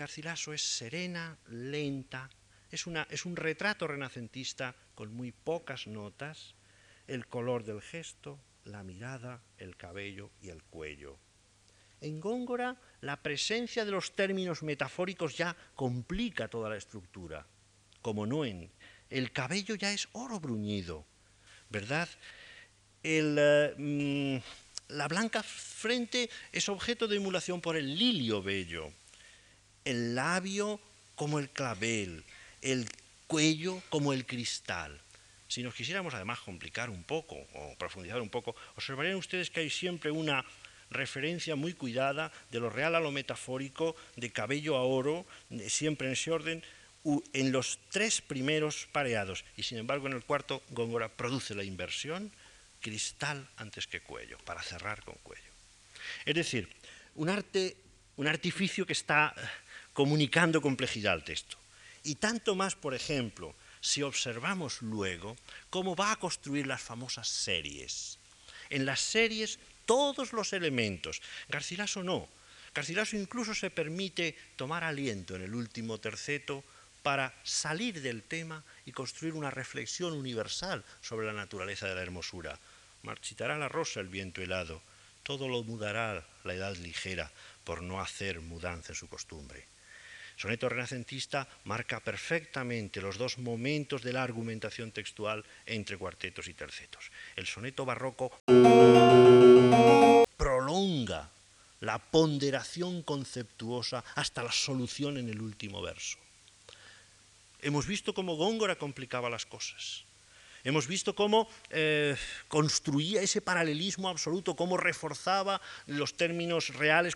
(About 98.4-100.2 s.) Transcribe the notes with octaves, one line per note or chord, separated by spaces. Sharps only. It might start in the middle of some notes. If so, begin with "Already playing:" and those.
B2
A#3
B2
F4
B2
B2
B2
B2
A#3
C#4
A#3